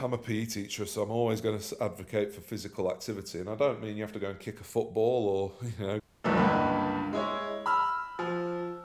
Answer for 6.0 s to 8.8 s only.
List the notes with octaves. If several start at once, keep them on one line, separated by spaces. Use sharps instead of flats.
F1 C2 F#2 E3 A3
C#2 G2 D3 A#3 B4
G#3 E4 C#5
B5 E6 F6
F3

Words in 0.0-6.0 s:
I'm a PE teacher, so I'm always going to advocate for physical activity. And I don't mean you have to go and kick a football or you know